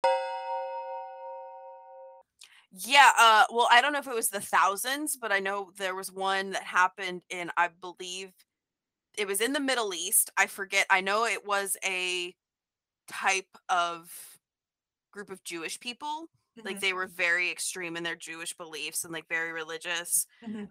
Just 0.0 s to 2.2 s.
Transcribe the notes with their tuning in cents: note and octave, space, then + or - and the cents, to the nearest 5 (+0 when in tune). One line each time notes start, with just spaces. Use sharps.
C5 +30 G5 -45 A#5 +0